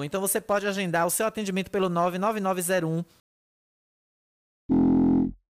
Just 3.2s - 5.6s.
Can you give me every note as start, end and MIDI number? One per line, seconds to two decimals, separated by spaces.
4.70 5.23 29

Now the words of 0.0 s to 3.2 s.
Então você pode agendar o seu atendimento pelo 99901